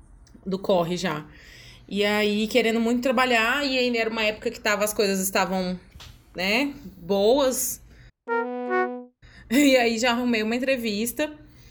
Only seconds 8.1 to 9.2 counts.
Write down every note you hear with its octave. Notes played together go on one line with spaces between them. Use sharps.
B3 A#4
F#4